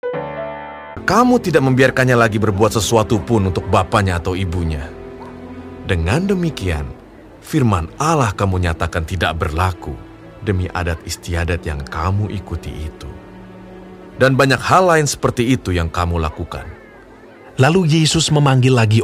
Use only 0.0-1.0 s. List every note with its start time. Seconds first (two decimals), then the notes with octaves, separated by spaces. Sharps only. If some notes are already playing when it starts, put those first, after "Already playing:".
0.03 B4
0.13 D2 D3 C#5
0.37 E5